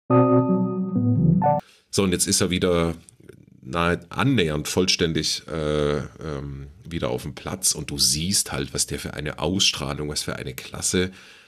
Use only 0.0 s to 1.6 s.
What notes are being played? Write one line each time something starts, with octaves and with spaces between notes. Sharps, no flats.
B2 C4 F#4 D5 A5 D#6
F#3
A2 B3
D2 C#3 E3 F#3
D5 F#5 A5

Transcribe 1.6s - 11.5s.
So, und jetzt ist er wieder nahe annähernd vollständig äh, ähm, wieder auf dem Platz und du siehst halt, was der für eine Ausstrahlung, was für eine Klasse